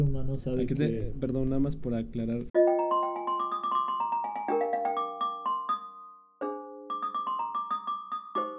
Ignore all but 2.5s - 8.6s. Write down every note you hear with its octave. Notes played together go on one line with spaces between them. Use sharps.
F4 C5 D#5
G5
A#5
C6
G5
G#5
C6
D6
D#6
D6
C6
D6
C6
A#5
A#5
G#5
G#5
D4 G4 A#4 G5
F5
F5
G5
D6
D6
C6
D#6
D4 G#4 C5
D6
D#6
D6
C6
A#5
D6
D#6
D6
D#6
D#4 G4 C5 D6